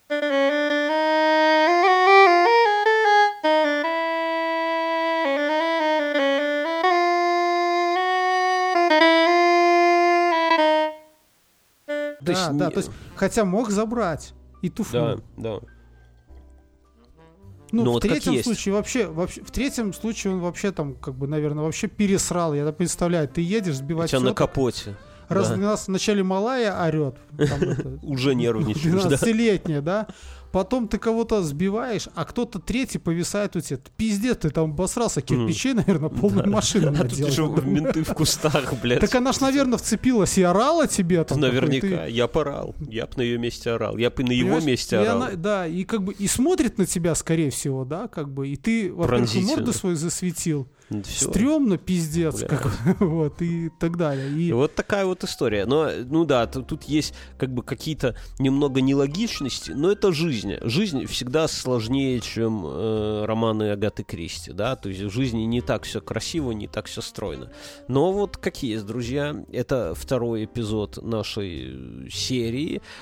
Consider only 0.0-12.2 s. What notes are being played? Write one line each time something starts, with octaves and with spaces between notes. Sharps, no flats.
D4
D4
C#4
D4
D4
D#4
F4
G4
F#4
G4
F4
A#4
G#4
A4
G#4
D#4
D4
E4
C#4
D4
D#4
E4
D#4
D4
D4
C#4
D4
E4
F#4
F4
F#4
F4
D#4
E4
F4
E4
E4
D#4
D4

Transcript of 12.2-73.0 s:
то да, есть, да, то есть, хотя мог забрать и туфлю. Да, да. Ну, ну в третьем случае вообще, вообще, в третьем случае он вообще там, как бы, наверное, вообще пересрал. Я представляю, ты едешь сбивать. Тебя на капоте. Раз да. нас вначале малая орет. Уже нервничаешь, 12-летняя, да? потом ты кого-то сбиваешь, а кто-то третий повисает у тебя. Пиздец, ты там обосрался, кирпичей, наверное, полную машину. А тут менты в кустах, блядь. Так она ж, наверное, вцепилась и орала тебе. Там, Наверняка, я порал. Я бы на ее месте орал. Я бы на его месте орал. Да, и как бы и смотрит на тебя, скорее всего, да, как бы, и ты, во-первых, морду свою засветил. Всё. стрёмно, пиздец, Бля. как, вот, и так далее. И И вот такая вот история. Но, ну да, т- тут есть как бы какие-то немного нелогичности, но это жизнь. Жизнь всегда сложнее, чем э, романы Агаты Кристи, да, то есть в жизни не так все красиво, не так все стройно. Но вот как есть, друзья, это второй эпизод нашей э, серии.